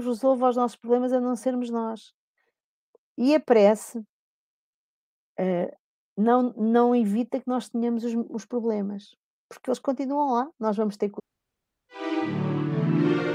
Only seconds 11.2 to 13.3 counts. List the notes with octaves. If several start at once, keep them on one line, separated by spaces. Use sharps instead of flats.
D#4 E4 G4 B4
A2 D3 F#3
B2 D3 E3 A3
D4 F4 F#4 A#4 C5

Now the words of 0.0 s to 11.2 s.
resolva os nossos problemas a não sermos nós. E a prece, uh, não, não evita que nós tenhamos os, os problemas, porque eles continuam lá, nós vamos ter que